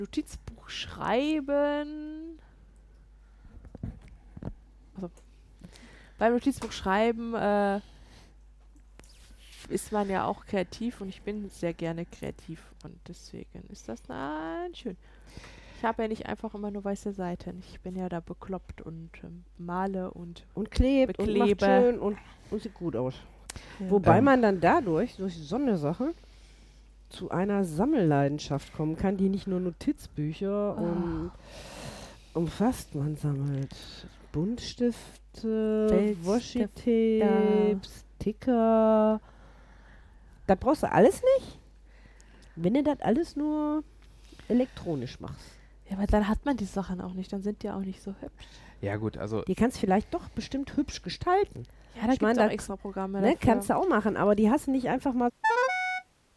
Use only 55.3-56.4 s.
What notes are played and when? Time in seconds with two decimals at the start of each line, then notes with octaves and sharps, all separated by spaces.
55.44 A5
55.50 A#4
55.56 B4
55.62 C5
55.68 F#5